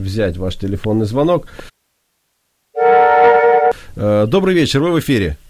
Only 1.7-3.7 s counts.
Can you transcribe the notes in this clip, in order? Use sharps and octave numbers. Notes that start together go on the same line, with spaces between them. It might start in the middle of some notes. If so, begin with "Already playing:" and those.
A4 A#4 D5 F#5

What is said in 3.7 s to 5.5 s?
Э, добрый вечер, вы в эфире.